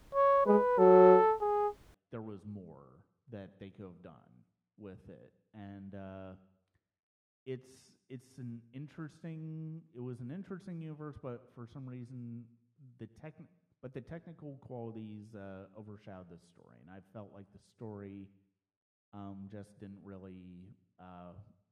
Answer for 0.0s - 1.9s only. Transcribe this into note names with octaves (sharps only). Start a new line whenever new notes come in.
C#5
G#3 B4
F#3 A4
G#4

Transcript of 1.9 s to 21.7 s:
there was more that they could have done with it, and uh, it's it's an interesting. It was an interesting universe, but for some reason, the tech but the technical qualities uh, overshadowed the story, and I felt like the story um, just didn't really uh,